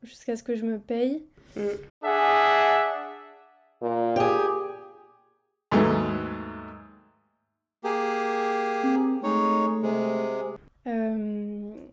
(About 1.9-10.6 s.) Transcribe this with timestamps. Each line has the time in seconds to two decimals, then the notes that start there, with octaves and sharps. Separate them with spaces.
2.03 D4 G#4 E5 F#5
3.82 A#2
4.16 G4 G#4
5.71 D#2 G#2 F#3 G#3 A3 B4
7.84 A#3 G4 G#4
8.84 C4
9.23 G#3 A3 D#4 C#5
9.83 C3 G#3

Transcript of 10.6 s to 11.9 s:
Euh,